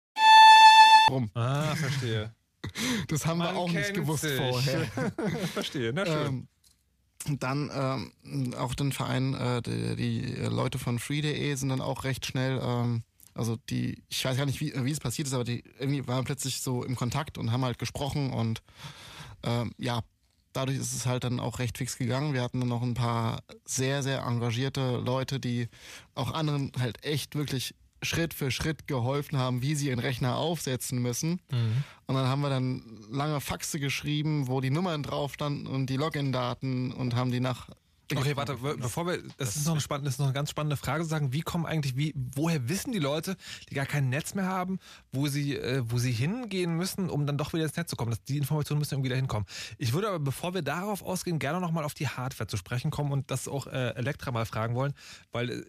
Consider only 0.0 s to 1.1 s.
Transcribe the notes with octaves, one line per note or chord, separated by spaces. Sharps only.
A5